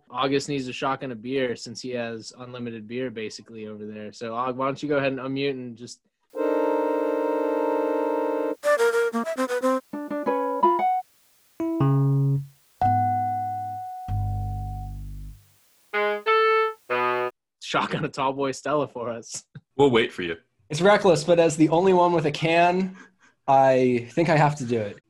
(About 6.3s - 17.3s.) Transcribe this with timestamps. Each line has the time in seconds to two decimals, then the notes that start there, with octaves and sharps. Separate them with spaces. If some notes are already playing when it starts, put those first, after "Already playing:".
6.36 D4 D#4 A4 A#4 C5
8.64 D5
8.78 A#4
8.92 A#4
9.13 A#3
9.25 E5
9.37 C4
9.48 B4
9.62 C4
9.93 D4
10.10 D4
10.26 C#4 B4 C#5
10.63 F4 A#5 B5
10.79 F#5
11.60 E4
11.81 C#3
12.82 G#2 B3 F#5
14.08 G1
15.93 G#3
16.26 A4
16.90 B2